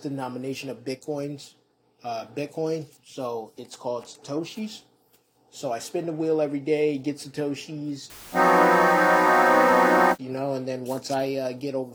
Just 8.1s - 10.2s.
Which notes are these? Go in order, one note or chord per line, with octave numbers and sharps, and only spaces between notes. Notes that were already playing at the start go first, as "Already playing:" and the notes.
F3 F#3 B3 C4 D#4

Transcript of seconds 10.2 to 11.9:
you know, and then once I uh, get over